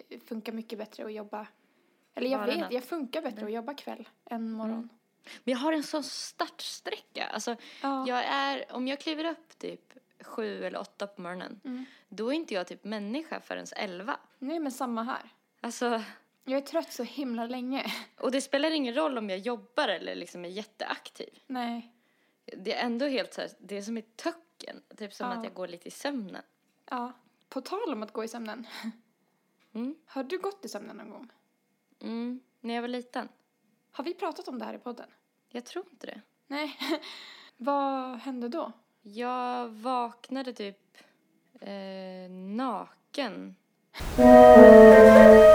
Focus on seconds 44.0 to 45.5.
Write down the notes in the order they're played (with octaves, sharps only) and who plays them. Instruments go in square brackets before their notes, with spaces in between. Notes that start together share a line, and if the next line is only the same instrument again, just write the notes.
[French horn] B3 [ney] D#5
[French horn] A3
[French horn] A3 [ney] C5
[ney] C5
D#5
D#5